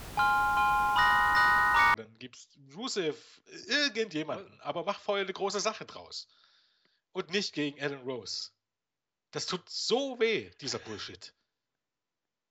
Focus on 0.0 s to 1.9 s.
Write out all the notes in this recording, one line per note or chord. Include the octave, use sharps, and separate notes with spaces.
G#5 C6 F6
G#5 C6 F6
B5 D#6 F#6 A#6
B5 D#6 F#6 A#6
A#5 D6 F#6 A#6 C#7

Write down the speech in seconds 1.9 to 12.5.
Dann gibt es Rusev, irgendjemanden. Aber mach vorher eine große Sache draus. Und nicht gegen Adam Rose. Das tut so weh, dieser Bullshit.